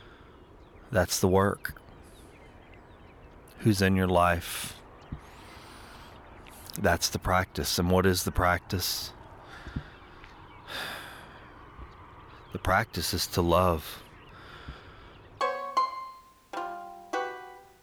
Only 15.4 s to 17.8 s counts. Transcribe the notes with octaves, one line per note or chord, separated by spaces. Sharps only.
B3 C5 C#5 C#6
C6
G3 F4
F#4 G4 B4